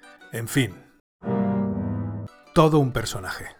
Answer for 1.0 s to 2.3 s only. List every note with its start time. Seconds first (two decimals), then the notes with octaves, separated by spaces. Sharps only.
1.23 G#2 C3 E3 F#3 G3 A#3
1.65 E2 G#2